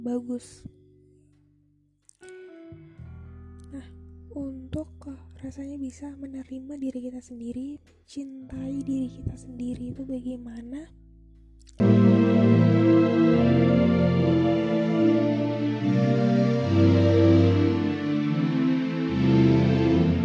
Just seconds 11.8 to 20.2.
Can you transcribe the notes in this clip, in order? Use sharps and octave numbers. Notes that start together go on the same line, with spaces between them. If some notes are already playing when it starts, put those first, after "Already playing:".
Already playing: A2 G3 A#3 C5 E5
E3 A#3 E4
F2 C3 F3 A#3 D5 F5
E3 A3 E4
A#2 A3 D4
C3 G3 A#3 D5 F5
G2 F3 C4 E4 A#4 D5
D3 A3 D4
E3 A3 C4
E2 C3 G3 C4 E4 F4 A4
F2 E3 A#3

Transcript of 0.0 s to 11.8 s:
bagus. Nah untuk rasanya bisa menerima diri kita sendiri mencintai diri kita sendiri itu bagaimana?